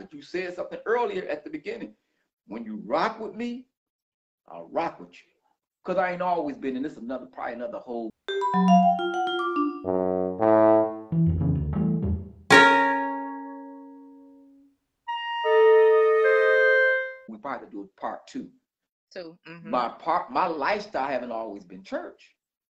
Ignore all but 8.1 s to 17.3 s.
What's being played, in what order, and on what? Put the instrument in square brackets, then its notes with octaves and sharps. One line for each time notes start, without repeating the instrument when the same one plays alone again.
[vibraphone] G4
B5
F#3
F5
G5
F4
F#5
F4
D6
D4
[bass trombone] F#2
A2
[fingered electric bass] E3
A1 F2
F2 C#3 E3 B3
D2
E3 G3 A3
E2 A2 G3
[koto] C#4 A#4 C#5
[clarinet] A#5
[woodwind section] A4 D#5
[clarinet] C5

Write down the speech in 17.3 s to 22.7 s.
We probably do a part two. Two. Mm-hmm. My part, my lifestyle haven't always been church.